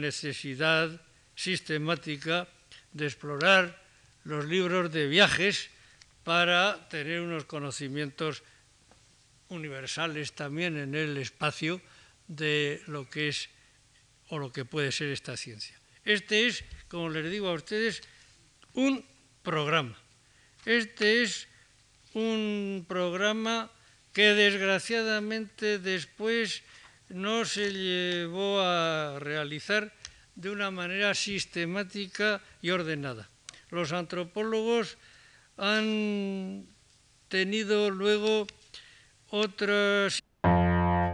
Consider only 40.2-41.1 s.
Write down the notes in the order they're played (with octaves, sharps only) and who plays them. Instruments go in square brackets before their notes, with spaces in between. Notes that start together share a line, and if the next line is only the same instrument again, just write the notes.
[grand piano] F2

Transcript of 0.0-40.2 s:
necesidad sistemática de explorar los libros de viajes para tener unos conocimientos universales también en el espacio de lo que es o lo que puede ser esta ciencia. Este es, como les digo a ustedes, un programa. Este es un programa que desgraciadamente después no se llevó a realizar de una manera sistemática y ordenada. Los antropólogos han tenido luego otras